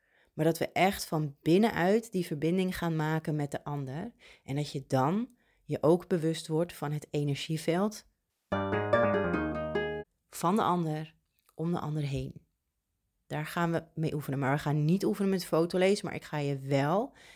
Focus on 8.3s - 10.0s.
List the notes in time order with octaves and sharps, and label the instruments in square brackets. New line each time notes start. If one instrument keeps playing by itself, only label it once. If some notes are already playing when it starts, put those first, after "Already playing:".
[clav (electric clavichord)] G2 G3 [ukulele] D5
[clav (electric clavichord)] G#2 G#3 [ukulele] G#4
[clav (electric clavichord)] A#2 A#3 [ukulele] D5
[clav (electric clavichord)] G#2 G#3
[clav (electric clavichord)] G2 G3 [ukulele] G#4
[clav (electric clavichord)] F2 F3
[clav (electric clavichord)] D#2 D#3 [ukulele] D#4
[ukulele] D#4
G#4